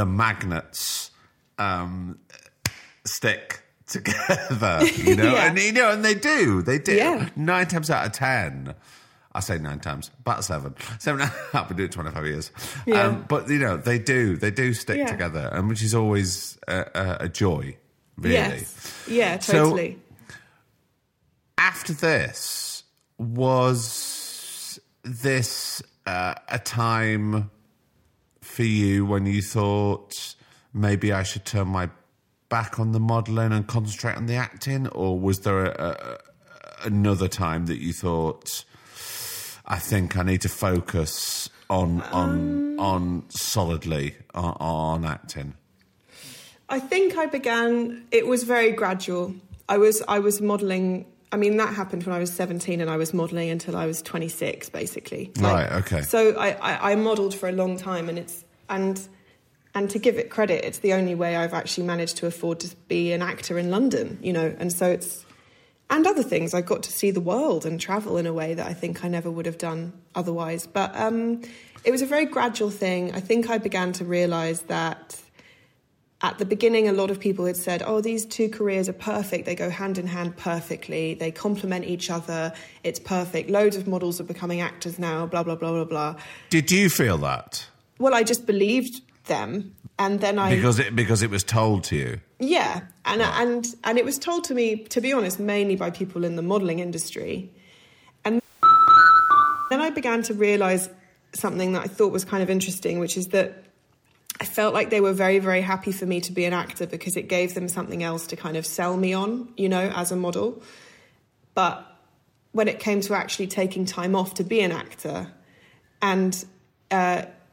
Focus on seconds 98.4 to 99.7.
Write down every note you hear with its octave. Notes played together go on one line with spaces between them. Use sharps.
E6
E6
F#6
D6